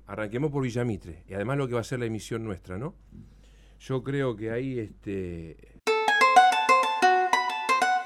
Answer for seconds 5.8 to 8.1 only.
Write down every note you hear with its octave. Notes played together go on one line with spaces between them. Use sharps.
A4
G#5
C5
F#5
A5
C5
A5
F#4
B5
A5
C5
F#5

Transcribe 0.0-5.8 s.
Arranquemos por Villamitre. Y además lo que va a ser la emisión nuestra, ¿no? Yo creo que ahí este,